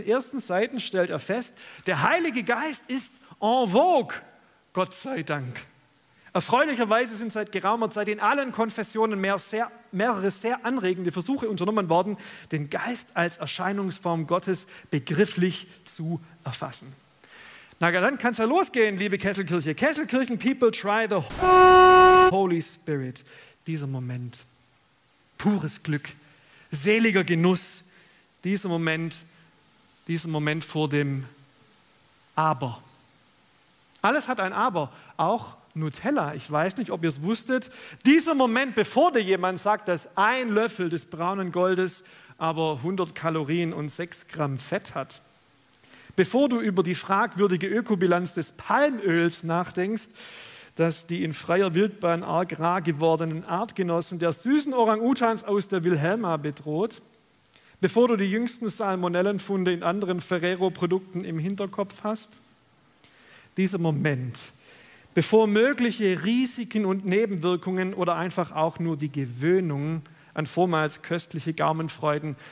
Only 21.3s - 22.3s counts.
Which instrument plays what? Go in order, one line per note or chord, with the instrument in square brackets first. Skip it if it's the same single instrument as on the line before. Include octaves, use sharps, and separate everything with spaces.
[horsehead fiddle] F#4